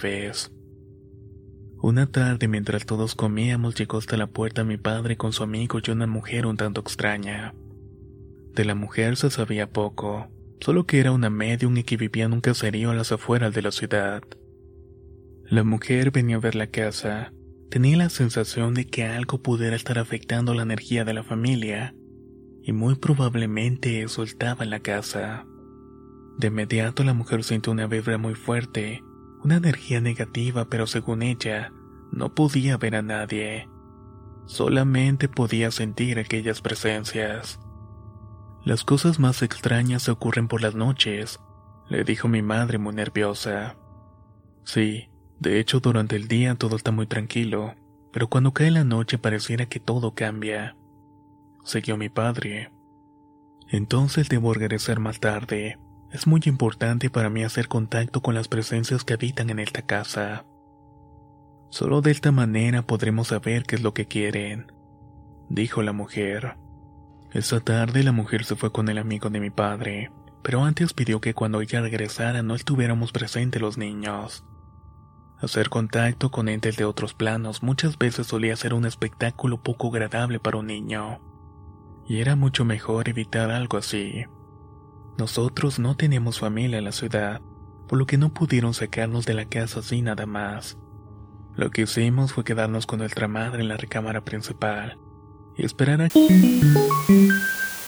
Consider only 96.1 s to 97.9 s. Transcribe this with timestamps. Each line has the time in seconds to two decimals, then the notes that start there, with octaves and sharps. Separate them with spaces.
96.16 D#4
96.29 F#3
96.43 B3
96.62 D3
96.76 G#4
96.91 C#6
97.09 G3
97.30 G6